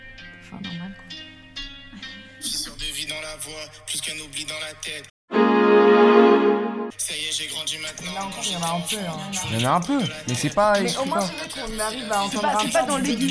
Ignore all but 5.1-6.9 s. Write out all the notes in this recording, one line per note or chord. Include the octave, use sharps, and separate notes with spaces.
G#3 A#3 C#4 F4 G#4